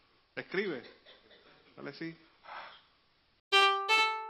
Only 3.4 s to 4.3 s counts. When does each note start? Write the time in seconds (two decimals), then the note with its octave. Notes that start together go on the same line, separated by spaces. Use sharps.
3.52 G4
3.89 A4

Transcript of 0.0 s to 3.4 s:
Escribe. Dale sí.